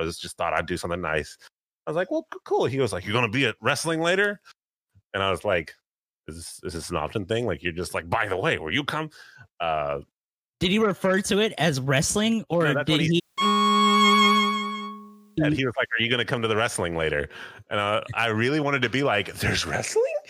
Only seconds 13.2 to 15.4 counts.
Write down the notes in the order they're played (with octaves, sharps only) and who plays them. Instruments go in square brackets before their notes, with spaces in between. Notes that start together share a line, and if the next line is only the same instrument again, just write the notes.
[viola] G#3 C#6